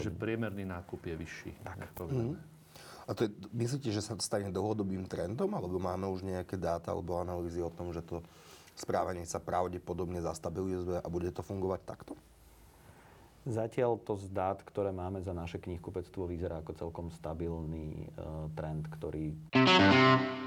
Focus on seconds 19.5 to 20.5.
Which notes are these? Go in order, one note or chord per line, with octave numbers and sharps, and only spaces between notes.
C3
F#3
G2
C3